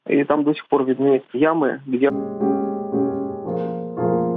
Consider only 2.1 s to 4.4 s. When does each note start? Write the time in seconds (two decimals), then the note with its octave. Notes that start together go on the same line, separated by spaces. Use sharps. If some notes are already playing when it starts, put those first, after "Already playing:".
Already playing: G#3 C#4 G4
2.40 G#3 C#4 G4
2.92 G#3 C#4 G4
3.44 F3 A#3 F4 G#4
3.97 F3 A#3 F4 G#4